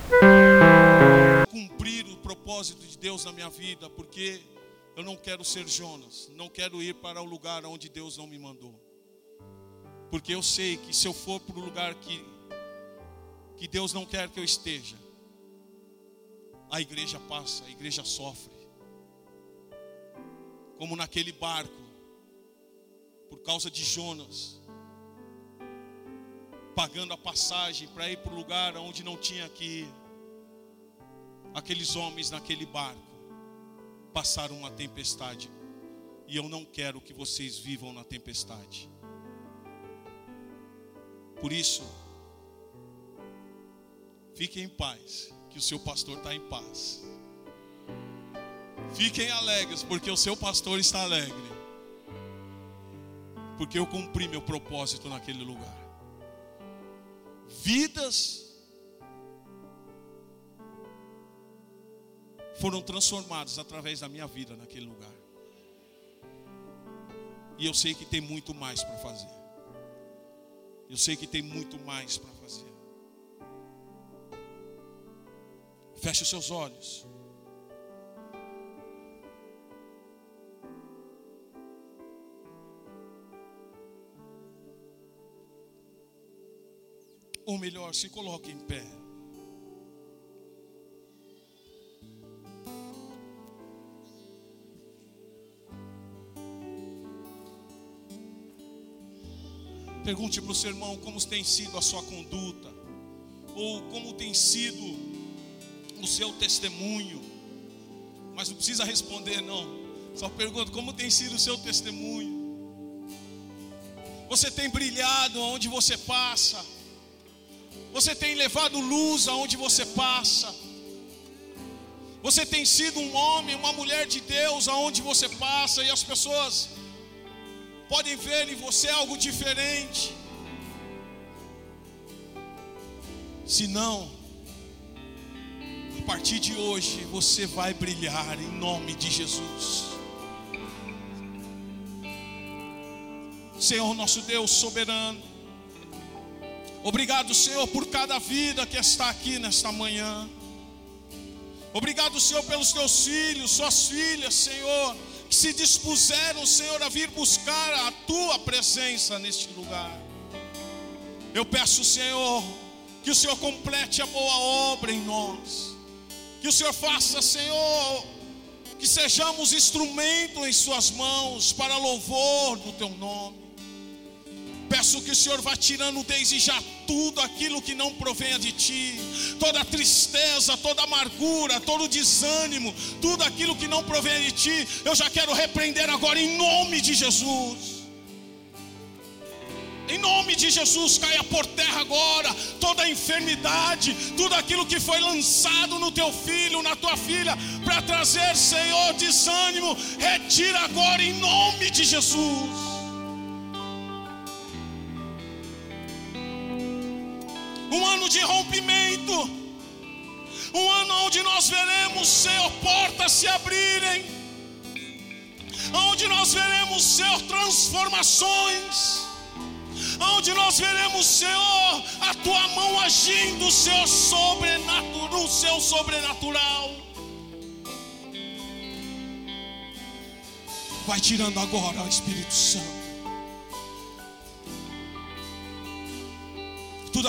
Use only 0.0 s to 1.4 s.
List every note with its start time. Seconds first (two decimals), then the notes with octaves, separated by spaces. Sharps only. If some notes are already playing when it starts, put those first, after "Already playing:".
0.12 B4
0.22 G3 C5
0.61 E3
1.01 C#3